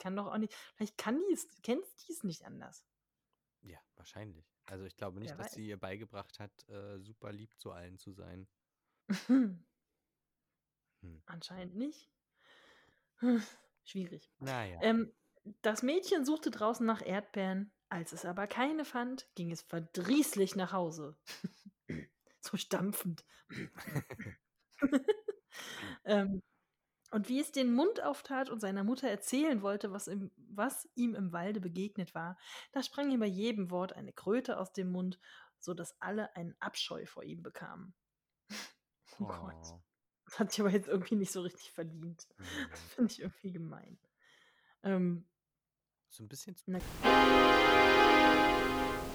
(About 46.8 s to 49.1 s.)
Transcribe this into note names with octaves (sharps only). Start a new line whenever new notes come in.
C4 D#4 F4 G4 G#4 B4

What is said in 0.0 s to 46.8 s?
kann doch auch nicht vielleicht kann die's kennt die's nicht anders. Ja, wahrscheinlich. Also, ich glaube nicht, Wer dass weiß. sie ihr beigebracht hat, äh, super lieb zu allen zu sein. Hm. Anscheinend nicht. Schwierig. Na ja. Ähm, das Mädchen suchte draußen nach Erdbeeren. Als es aber keine fand, ging es verdrießlich nach Hause. So stampfend. Ähm, und wie es den Mund auftat und seiner Mutter erzählen wollte, was ihm was ihm im Walde begegnet war, da sprang ihm bei jedem Wort eine Kröte aus dem Mund, so dass alle einen Abscheu vor ihm bekamen. Oh Gott. Oh. Das hat sich aber jetzt irgendwie nicht so richtig verdient. Mhm. Finde ich irgendwie gemein. Ähm So 'n bisschen zu Na